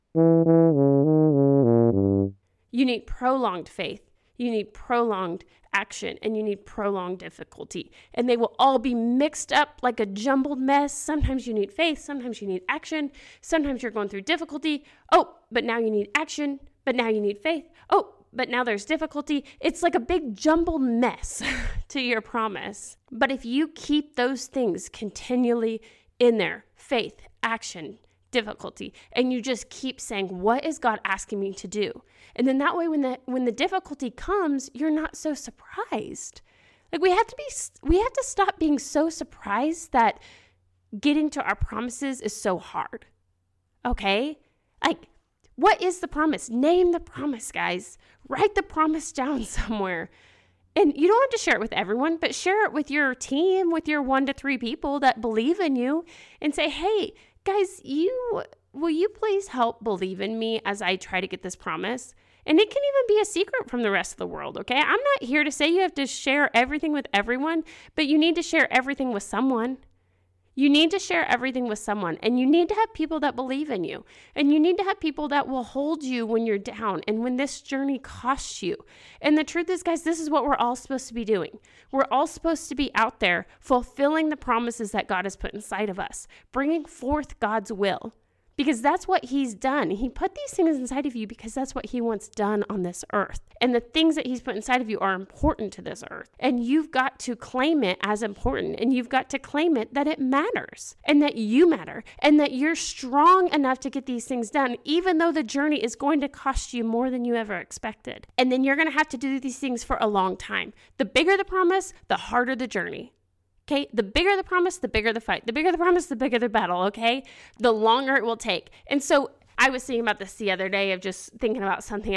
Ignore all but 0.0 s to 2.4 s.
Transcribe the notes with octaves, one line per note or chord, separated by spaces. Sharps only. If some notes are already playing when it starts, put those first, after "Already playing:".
E3
E3
C#3
D#3
C#3
A#2
G2